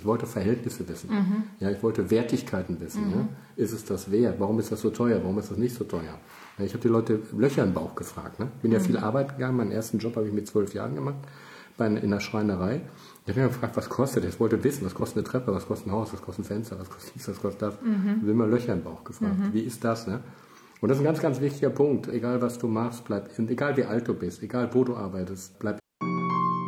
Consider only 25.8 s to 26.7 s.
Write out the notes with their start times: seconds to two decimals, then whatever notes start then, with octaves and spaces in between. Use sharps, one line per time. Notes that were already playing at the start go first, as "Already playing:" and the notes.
26.01 C3 F3 A#3 D#4 G4 C#6
26.17 C#6
26.30 C6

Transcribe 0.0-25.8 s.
Ich wollte Verhältnisse wissen. Mhm. Ja, ich wollte Wertigkeiten wissen. Mhm. Ja. Ist es das wert? Warum ist das so teuer? Warum ist das nicht so teuer? Ich habe die Leute Löcher im Bauch gefragt. Ne? Bin ja mhm. viel Arbeit gegangen. Meinen ersten Job habe ich mit zwölf Jahren gemacht bei, in der Schreinerei. Ich habe mich gefragt, was kostet das? Ich wollte wissen, was kostet eine Treppe, was kostet ein Haus, was kostet ein Fenster, was kostet dies, was kostet das. Mhm. Ich habe immer Löcher im Bauch gefragt. Mhm. Wie ist das? Ne? Und das ist ein ganz, ganz wichtiger Punkt. Egal was du machst, bleib, egal wie alt du bist, egal wo du arbeitest, bleib